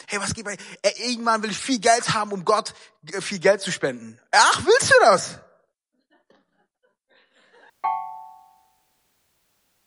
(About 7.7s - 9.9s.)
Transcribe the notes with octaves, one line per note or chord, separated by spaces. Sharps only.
F#5 G5 A5 C#6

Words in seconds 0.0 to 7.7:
Hey, was geht bei, ey, irgendwann will ich viel Geld haben, um Gott äh, viel Geld zu spenden. Ach, willst du das?